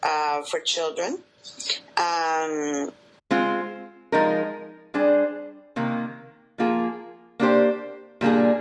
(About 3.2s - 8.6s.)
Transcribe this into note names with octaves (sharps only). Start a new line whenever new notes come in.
G#3 C4 F4 C5
F3 G#3 D#4 A#4
G3 D4 G#4 C5
C3 D#3 A#3
F3 A#3 F4 G#4
A#3 D4 G4 C5
A#2 G3 A#3 D4 G#4